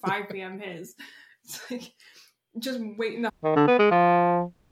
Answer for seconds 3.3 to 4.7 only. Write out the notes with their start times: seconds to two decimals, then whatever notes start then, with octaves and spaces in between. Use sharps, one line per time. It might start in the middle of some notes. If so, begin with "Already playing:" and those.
3.44 D#3
3.56 D3
3.67 B3
3.79 G#3
3.91 F3